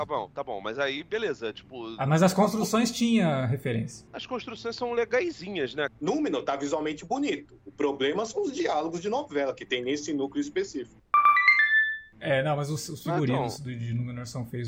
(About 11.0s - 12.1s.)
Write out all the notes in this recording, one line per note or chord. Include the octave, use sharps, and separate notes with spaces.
D6
D6
B6
C7
A6